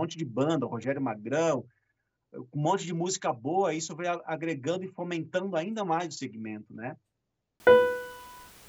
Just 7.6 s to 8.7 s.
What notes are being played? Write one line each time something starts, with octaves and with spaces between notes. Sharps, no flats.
B4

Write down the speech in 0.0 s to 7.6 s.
monte de banda, Rogério Magrão, um monte de música boa, isso veio agregando e fomentando ainda mais o segmento, né?